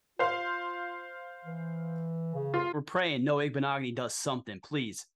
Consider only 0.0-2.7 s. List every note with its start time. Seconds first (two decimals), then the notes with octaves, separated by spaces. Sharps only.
0.19 F4 C5 F5
1.45 E3
2.35 C#3
2.54 F4